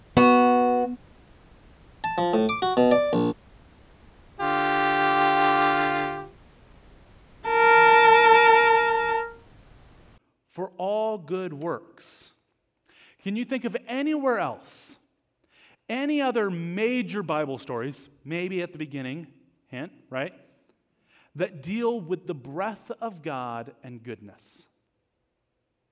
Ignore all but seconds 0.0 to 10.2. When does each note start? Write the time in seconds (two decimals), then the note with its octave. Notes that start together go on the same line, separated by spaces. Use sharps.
0.17 B3 F#4
2.04 A5
2.18 F3
2.33 A2
2.49 D6
2.62 F#4
2.77 B2
2.91 D5
3.13 A#1
4.40 D3 F4 G4
7.48 A#4 A5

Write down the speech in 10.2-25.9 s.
for all good works. Can you think of anywhere else, any other major Bible stories, maybe at the beginning, hint, right? That deal with the breath of God and goodness.